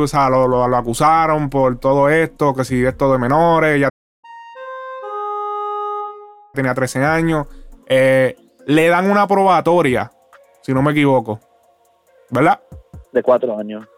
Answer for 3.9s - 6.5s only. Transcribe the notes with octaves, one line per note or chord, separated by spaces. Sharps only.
A#5
C5
G#4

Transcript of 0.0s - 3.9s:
O sea, lo, lo- lo acusaron por todo esto, que si esto de menores, ya